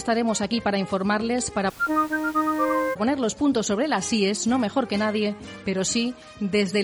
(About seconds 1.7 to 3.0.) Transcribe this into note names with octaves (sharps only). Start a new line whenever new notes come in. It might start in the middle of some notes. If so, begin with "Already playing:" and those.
F6
D#4
D#6
D#4 G6
F6
D#4 D#6
D#6
C5 D6
D6
C6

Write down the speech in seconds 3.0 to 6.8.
poner los puntos sobre las IES, no mejor que nadie, pero sí desde